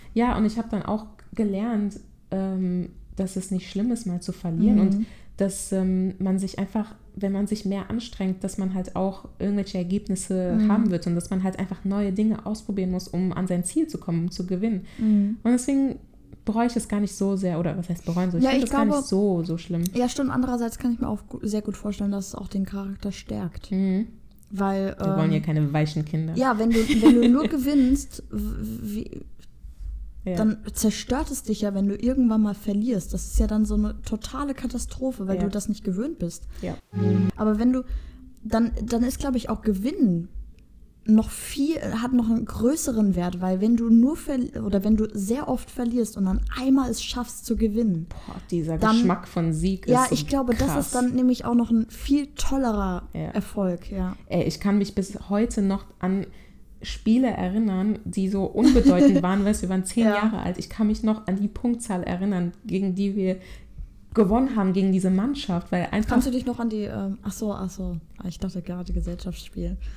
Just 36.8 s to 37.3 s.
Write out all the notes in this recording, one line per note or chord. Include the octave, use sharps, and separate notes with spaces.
G#2 F#3 G#4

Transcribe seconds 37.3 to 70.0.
Aber wenn du, dann, dann ist, glaube ich, auch Gewinnen noch viel, hat noch einen größeren Wert, weil wenn du nur oder wenn du sehr oft verlierst und dann einmal es schaffst zu gewinnen, Boah, dieser dann- Geschmack von Sieg ja, ist so ich glaube, das krass. ist dann nämlich auch noch ein viel tollerer Ja. Erfolg, ja. Ey, ich kann mich bis heute noch an Spiele erinnern, die so unbedeutend waren, weißt wir waren zehn Ja. Jahre alt. Ich kann mich noch an die Punktzahl erinnern, gegen die wir gewonnen haben, gegen diese Mannschaft, weil einfach. Kannst du dich noch an die, ähm, ach so, ach so, Ah, ich dachte gerade Gesellschaftsspiel.